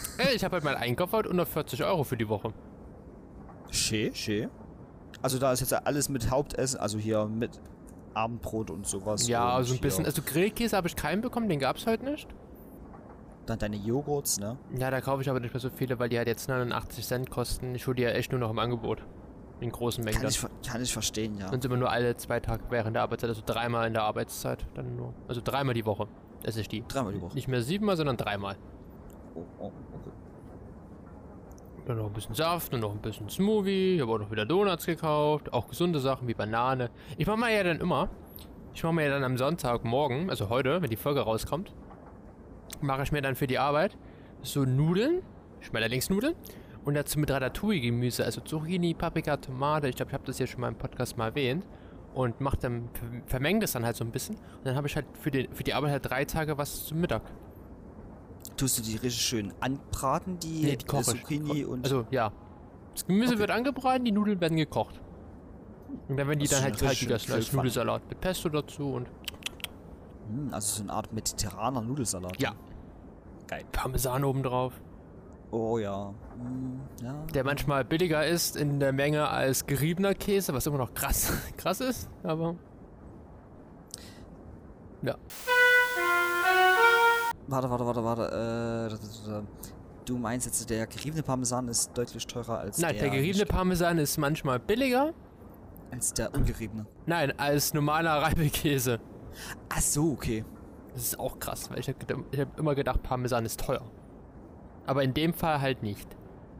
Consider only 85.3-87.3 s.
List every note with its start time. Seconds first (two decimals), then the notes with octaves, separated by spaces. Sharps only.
85.48 B4
85.96 F4
86.43 F#4
86.76 A#4